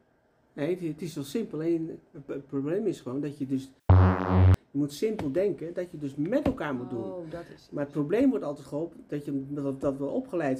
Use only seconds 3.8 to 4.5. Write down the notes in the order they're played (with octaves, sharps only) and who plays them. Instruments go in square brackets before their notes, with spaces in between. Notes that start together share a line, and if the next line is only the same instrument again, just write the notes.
[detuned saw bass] F#2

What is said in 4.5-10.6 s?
je moet simpel denken, dat je dus met elkaar moet doen. Oh, dat is Maar het probleem wordt altijd geholpen dat, je, dat, dat we opgeleid